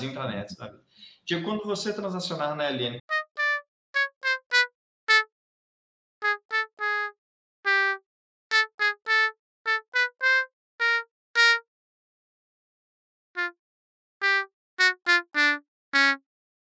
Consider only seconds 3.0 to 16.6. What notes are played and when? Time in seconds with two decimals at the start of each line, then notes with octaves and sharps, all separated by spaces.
3.10 D#5
3.38 D5
3.95 C#5
4.24 C5
4.53 B4
5.09 A4
6.23 G#4
6.52 A4
6.80 G#4
7.66 G4
8.52 A4
8.80 G#4
9.08 A4
9.67 A4
9.95 B4
10.22 C5
10.80 A#4
11.37 A#4
13.37 F4
14.22 G4
14.79 F#4
15.08 F4
15.36 D4
15.94 C#4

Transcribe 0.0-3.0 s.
intranets da vida. Tipo, quando você transacionar na LN